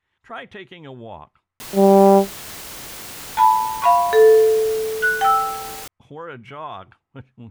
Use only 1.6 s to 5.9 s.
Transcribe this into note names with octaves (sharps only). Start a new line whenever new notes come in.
G3
A5 B5
F5 B5 C#6
A4
F#6
G5 E6